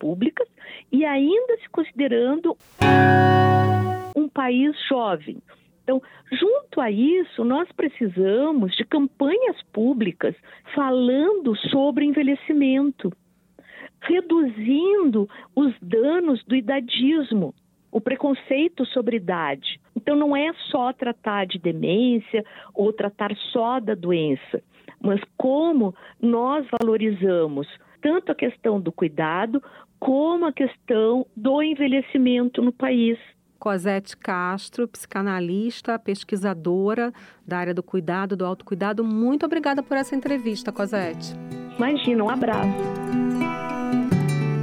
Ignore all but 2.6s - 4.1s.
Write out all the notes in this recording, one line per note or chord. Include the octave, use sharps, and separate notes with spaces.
G#2 C#3 F#4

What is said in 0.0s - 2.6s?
públicas, e ainda se considerando